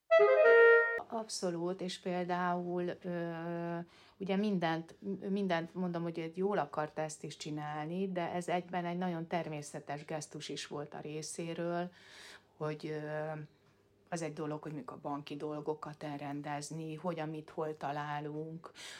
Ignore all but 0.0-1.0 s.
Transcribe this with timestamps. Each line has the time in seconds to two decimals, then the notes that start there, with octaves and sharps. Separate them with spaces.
0.11 E5
0.20 G#4
0.28 C5
0.36 D#5
0.44 A#4